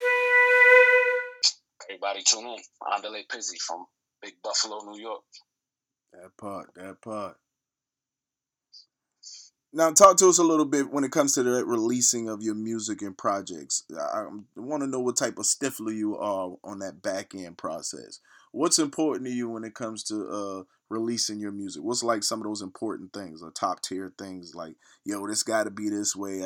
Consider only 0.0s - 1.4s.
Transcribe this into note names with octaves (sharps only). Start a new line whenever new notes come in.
B4